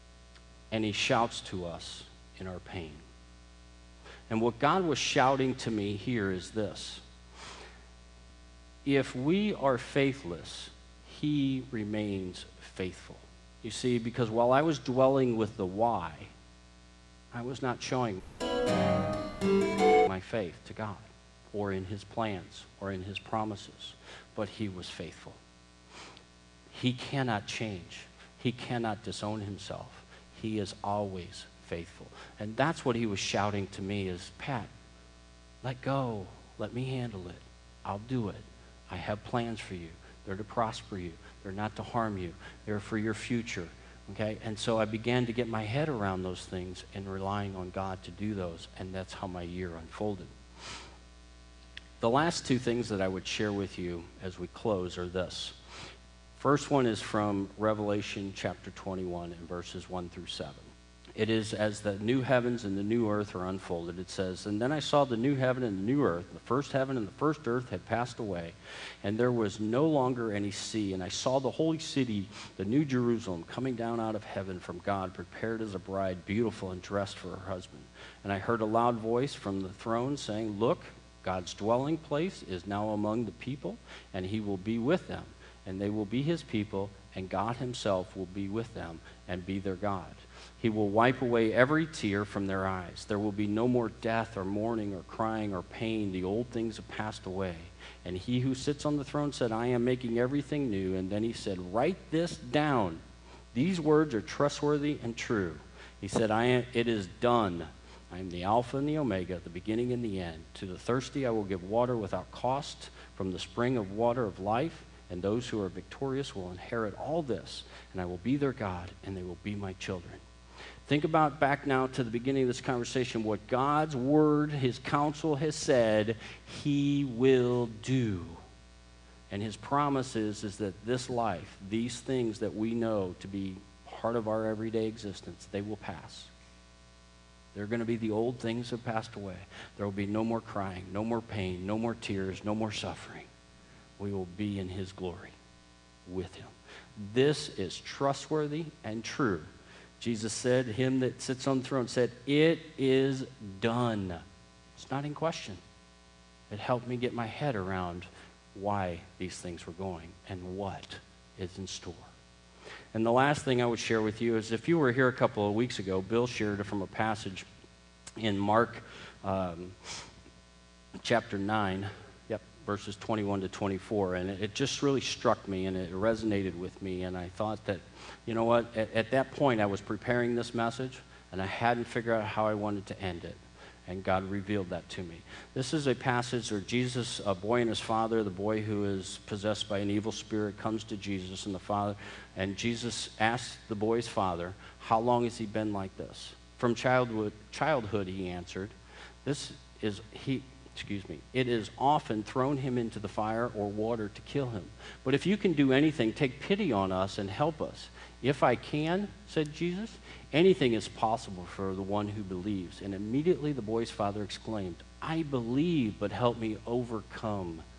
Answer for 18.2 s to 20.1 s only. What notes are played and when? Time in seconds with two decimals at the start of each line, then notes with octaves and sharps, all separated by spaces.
18.40 B3 C#4 E4 B4
18.66 G2 C#3 F#3 G#3 D#4
19.13 D4
19.41 D3 G3
19.61 E4
19.78 D4 F4 A4 B4 F#5